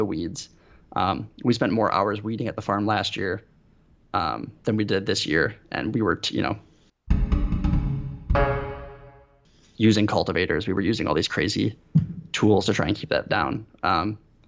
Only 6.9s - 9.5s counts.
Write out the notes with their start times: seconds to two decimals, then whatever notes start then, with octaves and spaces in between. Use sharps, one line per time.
7.10 C#3
7.32 D3
7.52 D3
7.64 D3
7.73 C#3
8.30 B2
8.35 C#3